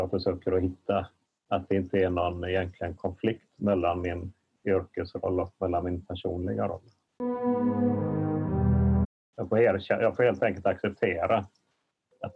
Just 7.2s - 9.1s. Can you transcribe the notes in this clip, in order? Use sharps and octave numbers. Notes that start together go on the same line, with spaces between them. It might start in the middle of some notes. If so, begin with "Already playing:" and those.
Already playing: B3
G#2
D#3
E2 B2 G3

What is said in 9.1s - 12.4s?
Jag får, erkänna, jag får helt enkelt acceptera att